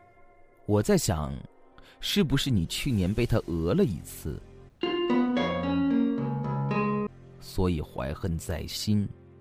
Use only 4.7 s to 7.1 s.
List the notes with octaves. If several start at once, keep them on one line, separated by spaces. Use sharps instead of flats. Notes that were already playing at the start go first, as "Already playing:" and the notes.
F4
B3
F2 C#5 F5
C#4
A#3
C#2
C#2
G#3